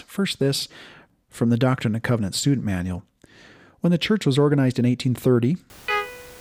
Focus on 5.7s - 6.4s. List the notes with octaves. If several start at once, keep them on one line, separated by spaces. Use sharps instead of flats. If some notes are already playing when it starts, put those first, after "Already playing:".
G#4 B4